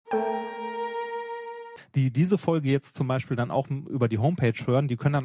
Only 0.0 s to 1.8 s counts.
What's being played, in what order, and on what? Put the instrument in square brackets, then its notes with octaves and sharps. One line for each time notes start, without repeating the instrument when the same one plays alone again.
[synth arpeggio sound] A3 G5 [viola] A#4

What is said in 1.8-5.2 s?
die diese Folge jetzt zum Beispiel dann auch über die Homepage hören, die können dann